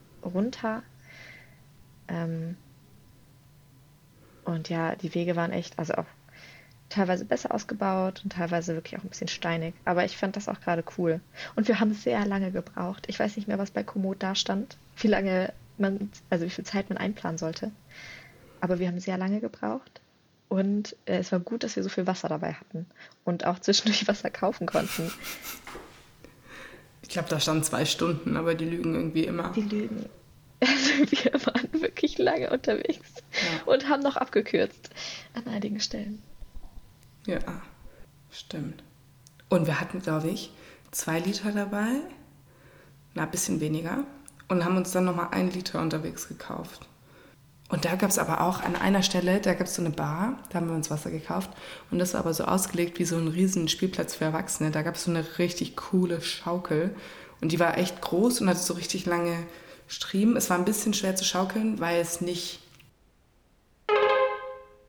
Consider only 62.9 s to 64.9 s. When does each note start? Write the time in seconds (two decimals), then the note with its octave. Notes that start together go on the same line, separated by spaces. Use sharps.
63.89 G#4
63.96 C5
64.02 G#4
64.09 C5